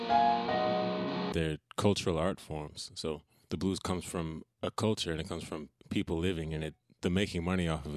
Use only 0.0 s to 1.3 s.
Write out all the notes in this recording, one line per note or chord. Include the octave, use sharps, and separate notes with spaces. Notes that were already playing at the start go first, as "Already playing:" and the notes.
Already playing: F#3 A#3 F4 A#4
F5 G#5
F#3 C#4 F4 G#4 D#5 F#5
F#3 C#4 F4 G#4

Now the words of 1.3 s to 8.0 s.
they're cultural art forms. So the blues comes from a culture, and it comes from people living, and it the making money off of